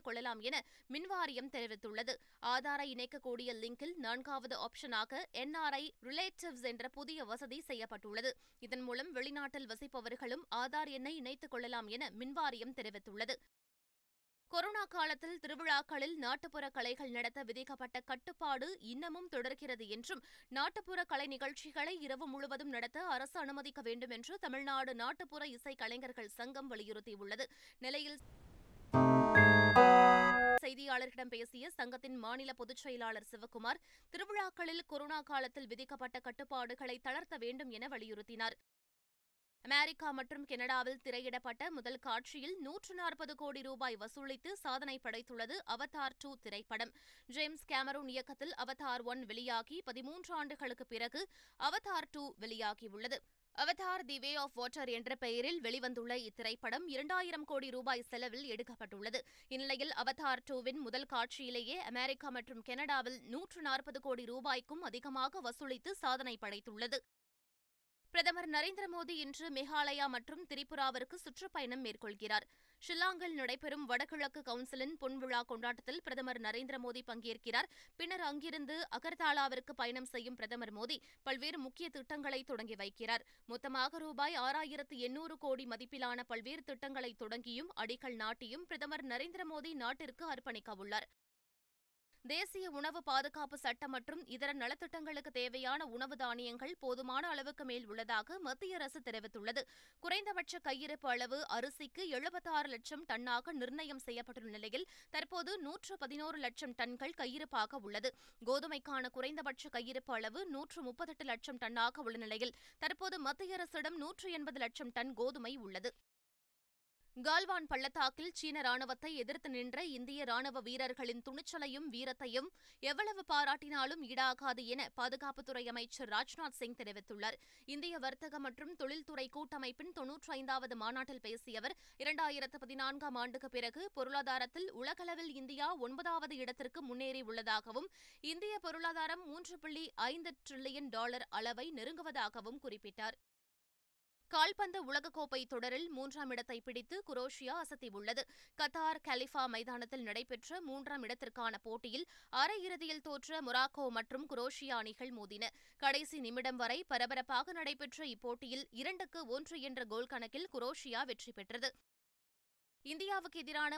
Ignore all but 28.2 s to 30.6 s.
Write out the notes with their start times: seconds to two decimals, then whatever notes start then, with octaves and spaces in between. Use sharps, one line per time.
28.94 C3 A3 D#4
29.35 G#2 G#6 C7
29.76 F#3 B3 G#5 B5 D#6